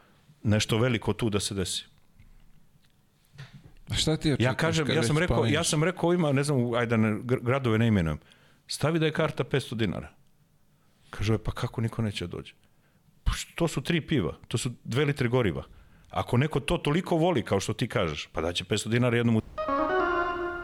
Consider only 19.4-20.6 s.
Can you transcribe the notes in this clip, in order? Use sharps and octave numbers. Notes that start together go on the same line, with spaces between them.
D#5
C#4
D#4
F#4
F4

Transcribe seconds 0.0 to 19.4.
nešto veliko tu da se desi. A Šta ti Ja očekuješ kažem, kad ja sam rekao, ja sam rekao ima, ne znam, ajde da ne, gr- gradove ne imenujem. Stavi da je karta 500 dinara. Kaže, "E, pa kako niko neće da dođe? Pa što- to su tri piva, to su dve litre goriva. Ako neko to toliko voli, kao što ti kažeš, pa daće 500 dinara jednom u